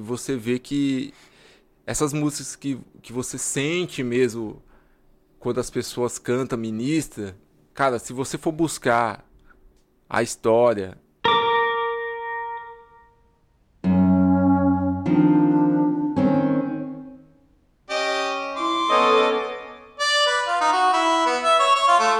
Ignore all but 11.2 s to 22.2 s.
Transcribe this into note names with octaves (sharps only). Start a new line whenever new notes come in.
A#4 D6
F#2 C#4
D#3 F3 C4 D4
D#3 C4 C#4
C#4 G4 D#5
E4 C6 D6
B3 C#4 A4 C#5 D#5
D5
B4
F4
D#4
F#4
E4
B3
E5
C#5
C#5
F4
A3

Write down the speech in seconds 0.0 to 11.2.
E você vê que essas músicas que, que você sente mesmo quando as pessoas cantam, ministra, cara, se você for buscar a história